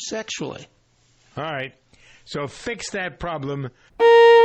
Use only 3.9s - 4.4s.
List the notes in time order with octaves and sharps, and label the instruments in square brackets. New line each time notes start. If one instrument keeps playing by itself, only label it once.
[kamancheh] A#4